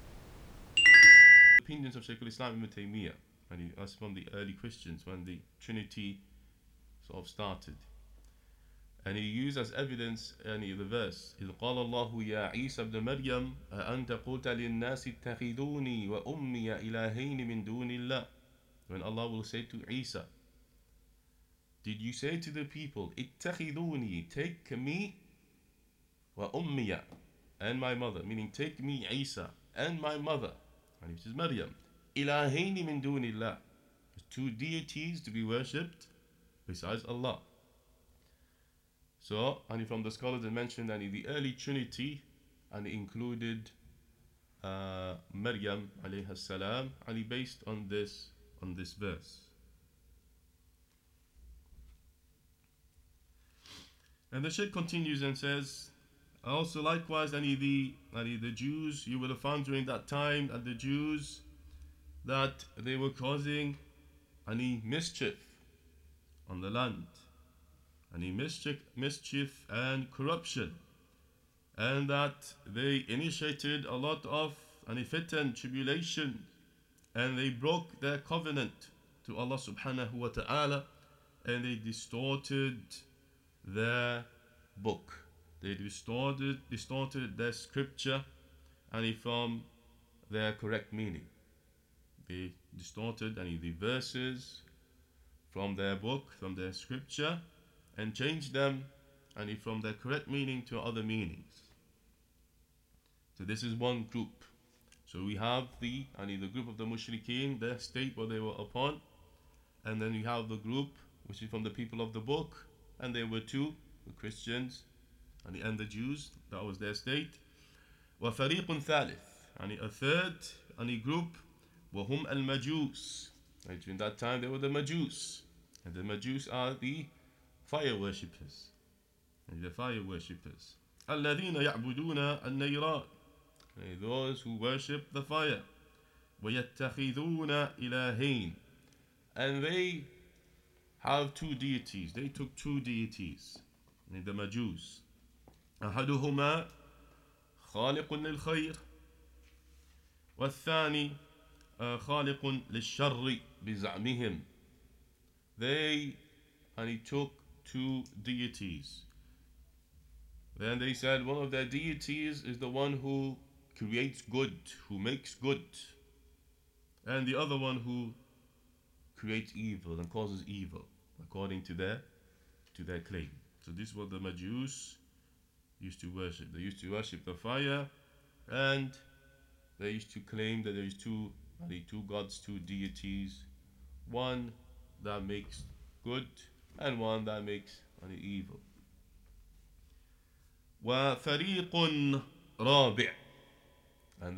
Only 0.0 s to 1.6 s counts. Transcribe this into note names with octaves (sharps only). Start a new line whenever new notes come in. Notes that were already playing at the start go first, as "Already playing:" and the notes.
F7
B6
G#6
B6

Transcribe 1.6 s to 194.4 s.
opinions of Shaykh al-Islam ibn Taymiyyah, and that's from the early Christians when the Trinity sort of started. And he used as evidence يعني the verse إذ قال الله يا عيسى ابن مريم أأنت قلت للناس اتخذوني وأمي إلهين من دون الله When Allah will say to Isa Did you say to the people اتخذوني take me وأمي and my mother meaning take me Isa and my mother and which is Maryam إلهين من دون الله two deities to be worshipped besides Allah so, and from the scholars they mentioned that in the early Trinity and included uh, Maryam alayhi salam, and based on this on this verse. And the Sheikh continues and says, also likewise, any the any the Jews you will have found during that time that the Jews that they were causing any mischief on the land any mischief, mischief and corruption, and that they initiated a lot of any fitan, tribulation, and they broke their covenant to Allah subhanahu wa ta'ala, and they distorted their book. They distorted, distorted their scripture, and from their correct meaning. They distorted any the verses from their book, from their scripture, and change them and from their correct meaning to other meanings. So this is one group. So we have the and the group of the mushrikeen, their state what they were upon, and then we have the group which is from the people of the book, and there were two, the Christians and the, and the Jews, that was their state. وفريق ثالث and a third and a group وهم المجوس. Right, during that time there were the Majus, and the Majus are the fire worshippers the fire worshippers الذين يعبدون النيران those who worship the fire ويتخذون إلهين and they have two deities they took two deities the Majus أحدهما خالق للخير والثاني خالق للشر بزعمهم they and he took two deities. Then they said one of their deities is the one who creates good, who makes good, and the other one who creates evil and causes evil, according to their to their claim. So this is what the Majus used to worship. They used to worship the fire, and they used to claim that there is two, the two gods, two deities, one that makes good and one that makes any evil. وفريق رابع and